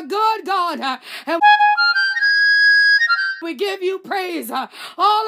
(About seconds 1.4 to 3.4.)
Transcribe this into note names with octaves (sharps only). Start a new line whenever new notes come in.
G#5
G#5
F6
G6
A#6
G#6
A#6
F6
G6